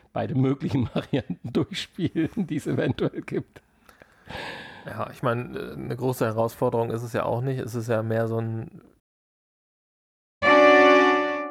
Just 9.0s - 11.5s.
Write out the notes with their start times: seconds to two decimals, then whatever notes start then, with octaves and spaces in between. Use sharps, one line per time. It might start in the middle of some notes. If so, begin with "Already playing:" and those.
10.42 C#4 D4 F#4 D5